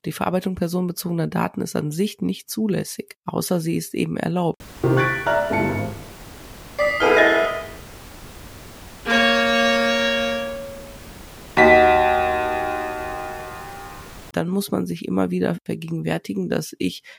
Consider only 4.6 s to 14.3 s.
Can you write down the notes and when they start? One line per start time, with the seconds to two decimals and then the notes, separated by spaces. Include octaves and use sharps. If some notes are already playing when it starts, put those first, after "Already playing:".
4.84 C3 D#3 G4
4.97 C#6 F#6 G#6 A6 B6 D7
5.26 D5 E5 A#5 F6 F#6
5.50 G1 G2 E4 A5 C#7
5.69 G#1
6.79 D5 D#6 B6 C7
7.00 F#2 G#3 E4 A4 B4 F6 D#7 G7
7.17 D#5 E5
9.06 A#3 C#5
11.57 D#2 F#4 D#5 F#5 B6